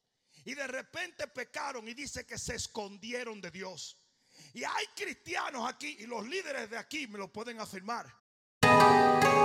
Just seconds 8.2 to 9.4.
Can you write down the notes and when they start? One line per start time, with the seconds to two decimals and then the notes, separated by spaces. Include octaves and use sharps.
8.63 B3 G#4 D#5 A5
8.80 G4
9.22 G#4 C#5